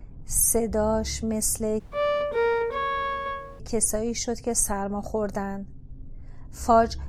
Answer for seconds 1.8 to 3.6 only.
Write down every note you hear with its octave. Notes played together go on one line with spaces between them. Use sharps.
D5
A#4
C#5